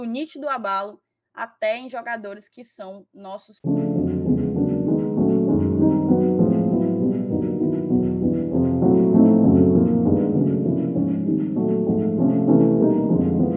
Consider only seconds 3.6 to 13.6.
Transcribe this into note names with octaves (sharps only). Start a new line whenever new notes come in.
C#3 F3 A3 D4
F2 D3 F#3
E2 C#3 F3 G#3 B3
C#3 F#3 A#3 D4
D#3 G#3 B3 D#4
A#2 F#3 A3 C#4
F#2 D#3 G#3 C#4
D#3 G3 C4 D#4
D#3 F#3 B3
A2 F3 G#3 C4
A2 F#3 B3 E4
B2 G3 B3
G2 D3 F#3 A#3 D#4
D#3 F#3 B3 E4
E2 B2 F#3 B3
G2 E3 G3 B3
F2 C3 F3
A#2 F#3 A3 C4 E4
A2 F3 A3 C4 D#4
F#2 C#3 F#3 A3 C4
A#2 F3 A#3 D#4
G2 D#3 G#3 B3 D#4
C#3 F#3 A3 D4
C3 F3 A#3 C#4 E4
G#2 F3 G#3 C#4
D#3 G3 C4 D#4
A#2 F#3 A3
G#2 F3 A3
C3 F3 A3 C#4
C3 E3 A3 C#4 E4
B2 G3 A#3 D#4
F2 D3 F3 G#3
F3 G#3 B3 E4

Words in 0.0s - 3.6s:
o nítido abalo até em jogadores que são nossos